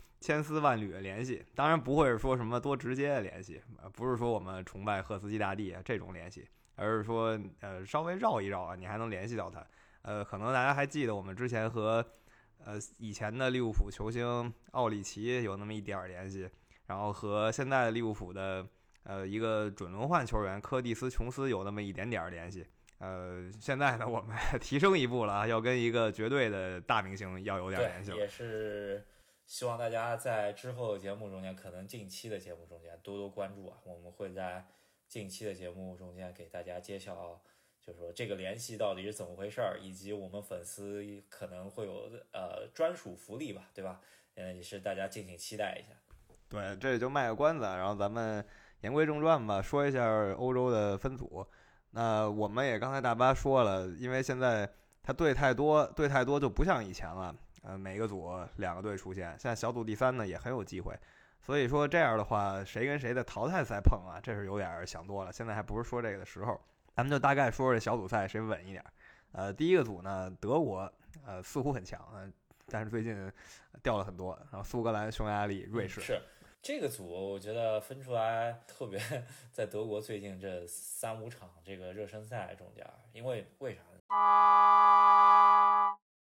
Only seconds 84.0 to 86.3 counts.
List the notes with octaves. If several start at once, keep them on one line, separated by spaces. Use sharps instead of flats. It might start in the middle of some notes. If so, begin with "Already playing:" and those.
G#3 G#5 B5 D6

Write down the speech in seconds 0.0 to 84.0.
千丝万缕的联系。当然不会是说什么多直接的联系，不是说我们崇拜赫斯基大帝这种联系，而是说呃稍微绕一绕啊，你还能联系到他。呃，可能大家还记得我们之前和呃以前的利物浦球星奥里奇有那么一点儿联系，然后和现在的利物浦的。呃，一个准轮换球员科蒂斯·琼斯有那么一点点儿联系。呃，现在呢，我们 提升一步了，要跟一个绝对的大明星要有点联系。也是希望大家在之后的节目中间，可能近期的节目中间多多关注啊。我们会在近期的节目中间给大家揭晓，就是说这个联系到底是怎么回事儿，以及我们粉丝可能会有呃专属福利吧，对吧？嗯，也是大家敬请期待一下。对，这也就卖个关子，然后咱们。言归正传吧，说一下欧洲的分组。那我们也刚才大巴说了，因为现在他队太多，队太多就不像以前了。呃，每个组两个队出现，现在小组第三呢也很有机会。所以说这样的话，谁跟谁的淘汰赛碰啊，这是有点想多了。现在还不是说这个的时候，咱们就大概说说这小组赛谁稳一点。呃，第一个组呢，德国，呃，似乎很强，呃，但是最近掉了很多。然后苏格兰、匈牙利、瑞士是这个组，我觉得分出来特别在德国最近这三五场这个热身赛中间，因为为啥呢？